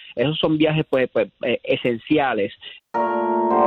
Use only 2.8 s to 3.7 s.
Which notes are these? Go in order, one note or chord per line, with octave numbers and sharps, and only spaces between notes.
A#2 A3 A#4
D3 G3 C5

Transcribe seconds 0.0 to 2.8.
Esos son viajes, pues, pues esenciales.